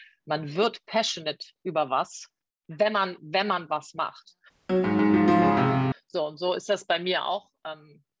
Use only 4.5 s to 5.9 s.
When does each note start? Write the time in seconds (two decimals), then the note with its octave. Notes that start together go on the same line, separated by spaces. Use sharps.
4.69 F#3
4.84 G#2
4.99 G#2
5.14 F3
5.28 F3
5.42 C#3
5.57 C3